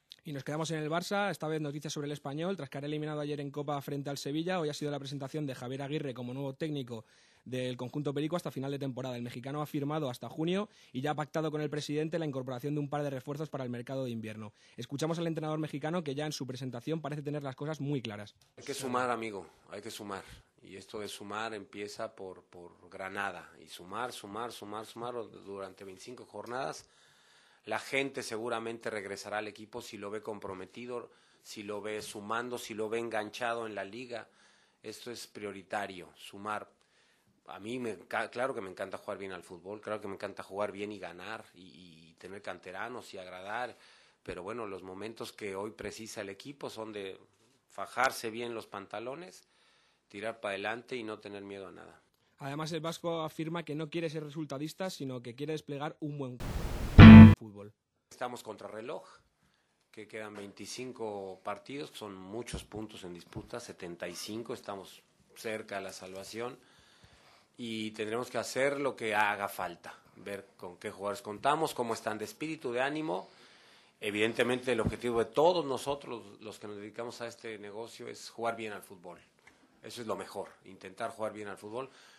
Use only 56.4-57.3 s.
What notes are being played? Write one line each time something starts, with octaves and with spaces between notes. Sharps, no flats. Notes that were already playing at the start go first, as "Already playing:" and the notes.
G1 G2 E3 A3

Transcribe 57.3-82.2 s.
fútbol. Estamos contra reloj, que quedan 25 partidos, son muchos puntos en disputa, 75, estamos cerca de la salvación y tendremos que hacer lo que haga falta, ver con qué jugadores contamos, cómo están de espíritu, de ánimo. Evidentemente el objetivo de todos nosotros, los que nos dedicamos a este negocio, es jugar bien al fútbol. Eso es lo mejor, intentar jugar bien al fútbol